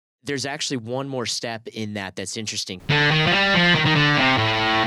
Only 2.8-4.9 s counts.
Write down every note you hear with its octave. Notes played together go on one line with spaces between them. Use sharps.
D3
D#3
F3
G3
F3
D#3
D#3
D3
C3
A2